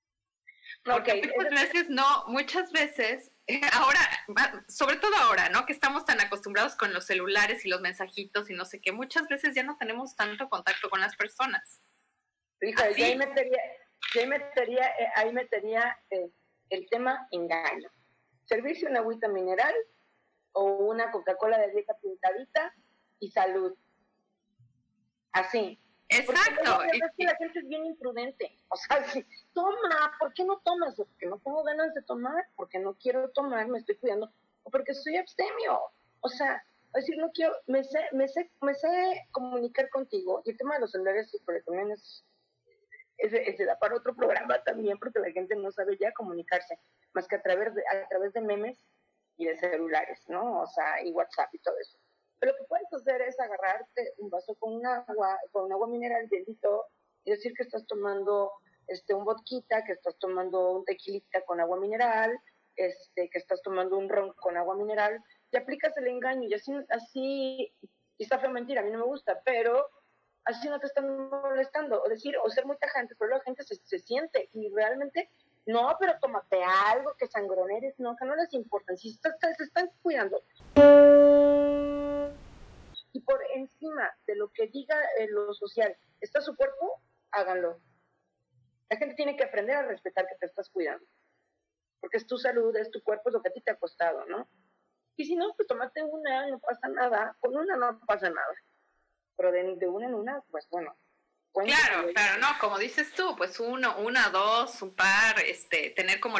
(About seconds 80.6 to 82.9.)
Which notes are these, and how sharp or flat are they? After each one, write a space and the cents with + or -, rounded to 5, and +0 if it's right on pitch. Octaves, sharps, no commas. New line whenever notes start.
D4 -35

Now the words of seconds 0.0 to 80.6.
Porque muchas veces no, muchas veces, ahora, sobre todo ahora, ¿no? Que estamos tan acostumbrados con los celulares y los mensajitos y no sé qué, muchas veces ya no tenemos tanto contacto con las personas. Yo ahí metería, yo ahí metería, eh, ahí metería eh, el tema engaño. Servirse una agüita mineral o una Coca-Cola de vieja pintadita y salud. Así. Exacto. Porque la gente es bien imprudente. O sea, si, toma, ¿por qué no tomas? Porque no tengo ganas de tomar, porque no quiero tomar, me estoy cuidando, o porque soy abstemio. O sea, es decir, no quiero, me sé, me sé, me sé comunicar contigo. Y el tema de los celulares, porque también es, es, da para otro programa también, porque la gente no sabe ya comunicarse, más que a través de, a través de memes y de celulares, ¿no? O sea, y WhatsApp y todo eso. Pero lo que puedes hacer es agarrarte un vaso con un agua, con agua mineral bendito y decir que estás tomando este un vodquita, que estás tomando un tequilita con agua mineral, este, que estás tomando un ron con agua mineral, y aplicas el engaño y así, así, y está feo mentir, a mí no me gusta, pero así no te están molestando, o decir, o ser muy tajante, pero la gente se, se siente y realmente, no, pero tómate algo, que sangroneres, no, que no les importa, si se están cuidando,